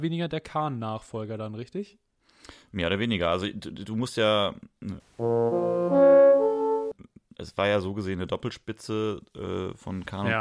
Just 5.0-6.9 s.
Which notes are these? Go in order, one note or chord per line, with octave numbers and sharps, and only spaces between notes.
A#2
F3
C#4
A4